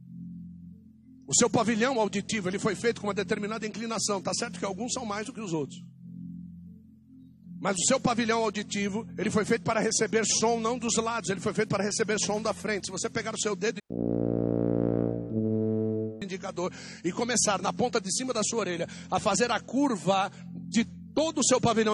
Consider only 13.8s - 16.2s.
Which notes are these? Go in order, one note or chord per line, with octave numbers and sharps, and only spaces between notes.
A#1
A2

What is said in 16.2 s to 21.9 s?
indicador e começar na ponta de cima da sua orelha a fazer a curva de todo o seu pavilhão